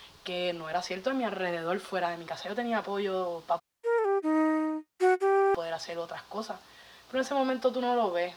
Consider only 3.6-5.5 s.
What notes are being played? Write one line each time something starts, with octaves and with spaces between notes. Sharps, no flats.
A#4
A4
G4
D#4
F#4
G4